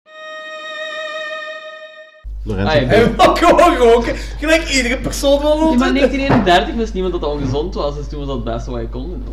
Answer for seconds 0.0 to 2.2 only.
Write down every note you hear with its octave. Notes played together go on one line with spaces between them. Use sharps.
D#5 A#6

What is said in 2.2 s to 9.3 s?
Lorenzo- Ah, ja, Hij wil gewoon roken, gelijk iedere persoon wel Ja, wil maar in doen. 1931 wist niemand dat dat al gezond was, dus toen was dat het beste wat je kon doen.